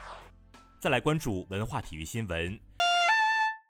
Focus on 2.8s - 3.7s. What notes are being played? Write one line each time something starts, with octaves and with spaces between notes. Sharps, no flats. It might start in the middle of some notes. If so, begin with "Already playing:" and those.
Already playing: F5
A5